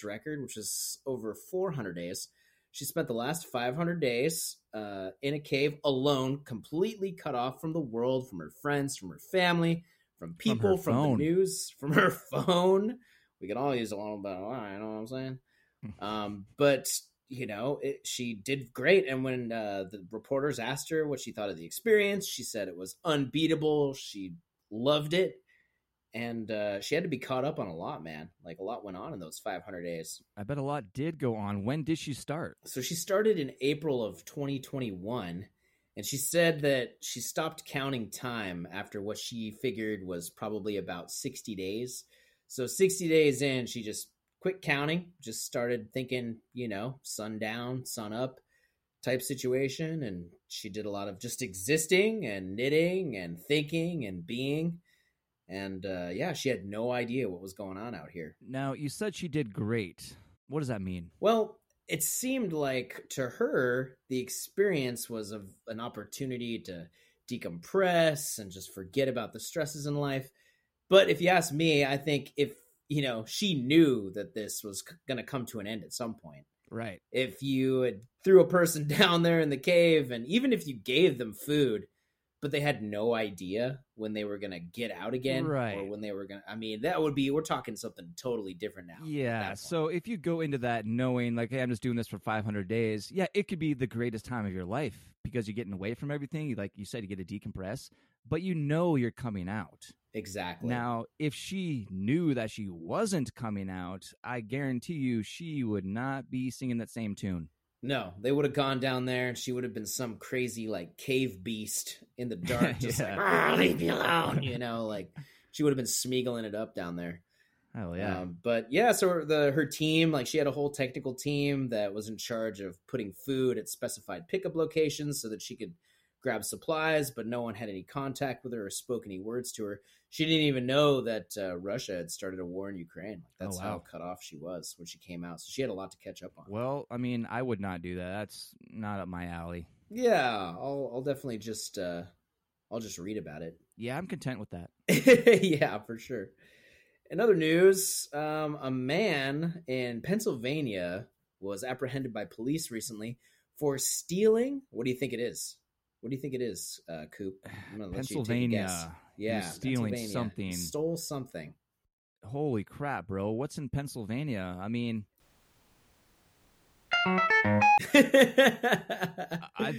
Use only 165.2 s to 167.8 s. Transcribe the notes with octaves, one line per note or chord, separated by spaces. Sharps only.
F5
F#3
E5
A4
G#2
G#5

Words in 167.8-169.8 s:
I've